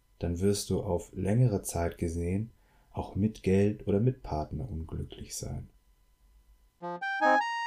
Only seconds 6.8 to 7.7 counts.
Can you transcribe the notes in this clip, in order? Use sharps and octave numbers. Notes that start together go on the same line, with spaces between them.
F3
G5
C4 D#4 G#5
A#5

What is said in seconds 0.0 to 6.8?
dann wirst du auf längere Zeit gesehen auch mit Geld oder mit Partner unglücklich sein.